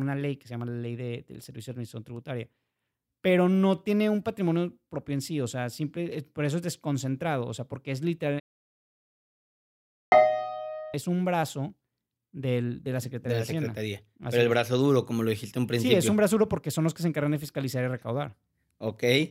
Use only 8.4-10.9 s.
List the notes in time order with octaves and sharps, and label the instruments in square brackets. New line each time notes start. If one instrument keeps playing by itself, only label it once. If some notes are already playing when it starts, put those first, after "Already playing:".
[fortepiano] D#5 [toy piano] F#5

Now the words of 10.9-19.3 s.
es un brazo del, de la Secretaría de, la Secretaría. Pero el brazo duro, como lo dijiste un principio. Sí, es un brazo duro porque son los que se encargan de fiscalizar y recaudar. Ok,